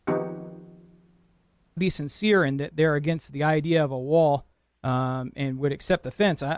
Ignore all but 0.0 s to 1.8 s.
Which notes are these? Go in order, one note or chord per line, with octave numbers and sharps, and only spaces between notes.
D#3 F3 B3 D#4 F#4 G4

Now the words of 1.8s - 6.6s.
be sincere in that they're against the idea of a wall um, and would accept the fence. I,